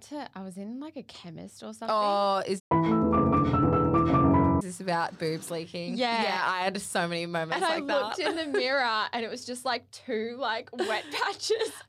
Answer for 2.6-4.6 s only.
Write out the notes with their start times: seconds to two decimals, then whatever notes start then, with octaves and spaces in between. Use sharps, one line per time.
2.71 E3 B5
2.86 A3 E6
3.02 E2
3.13 D6
3.16 F#1
3.32 D3 D6
3.47 E1
3.53 E6
3.63 E2
3.73 E6
3.78 E1
3.93 E3 D6
4.09 F#1 D6
4.24 F#2
4.34 B5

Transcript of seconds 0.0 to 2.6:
to, I was in like a chemist or something. Oh, is